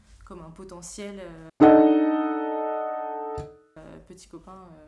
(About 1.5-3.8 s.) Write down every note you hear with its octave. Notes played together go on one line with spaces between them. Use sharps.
D4 D#4 A4 D#5 F#5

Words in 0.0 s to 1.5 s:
comme un potentiel